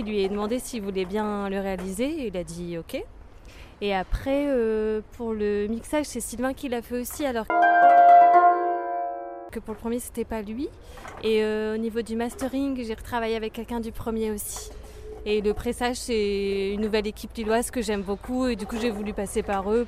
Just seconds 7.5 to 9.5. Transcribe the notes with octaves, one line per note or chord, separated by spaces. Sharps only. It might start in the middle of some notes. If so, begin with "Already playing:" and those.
Already playing: G#3 A#3 E4 F5
G5
C#4 F5
E5
F5
E5
E4
F4